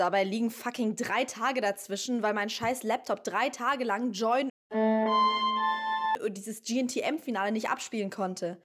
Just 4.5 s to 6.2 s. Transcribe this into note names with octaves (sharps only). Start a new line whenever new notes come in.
A3
C6
A5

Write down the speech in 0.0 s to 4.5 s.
Dabei liegen fucking drei Tage dazwischen, weil mein scheiß Laptop drei Tage lang Job 9